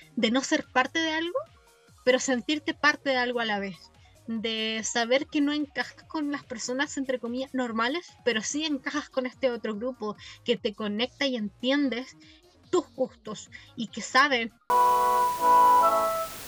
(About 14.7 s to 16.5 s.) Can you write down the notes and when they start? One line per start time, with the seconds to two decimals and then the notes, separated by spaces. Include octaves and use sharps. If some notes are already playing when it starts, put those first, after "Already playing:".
Already playing: A3 F#4 B4
15.39 A3 C#4 E4 B4
15.80 E5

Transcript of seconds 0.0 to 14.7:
de no ser parte de algo, pero sentirte parte de algo a la vez. De saber que no encajas con las personas, entre comillas, normales, pero sí encajas con este otro grupo que te conecta y entiendes tus gustos y que saben